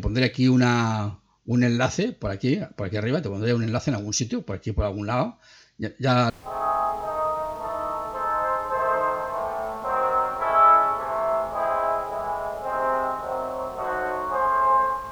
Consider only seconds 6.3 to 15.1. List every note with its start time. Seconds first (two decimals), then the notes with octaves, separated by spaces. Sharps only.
6.44 A3 C4 D#4 G#4
7.00 D#3 A3 D#4
7.56 E3 A3 D#4 A4
8.12 G#3 D#4 A4 C5
8.69 D#3 A3 D#4 A4 C5
9.25 A2 E3 A3
9.81 D#3 F#3 C4
10.38 G#3 C#4 E4 A4
10.93 C3 E3 A3
11.50 A2 G#3 C4 E4 G#4
12.06 A2 E3 G#3
12.63 C3 D#3 G#3 C4
13.19 D#3 F#3 A3 C4
13.75 F#3 A3 D#4 F#4 C5
14.31 A3 C#4 G#4 C5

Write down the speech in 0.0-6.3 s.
pondré aquí una, un enlace por aquí, por aquí arriba, te pondré un enlace en algún sitio, por aquí, por algún lado. Ya,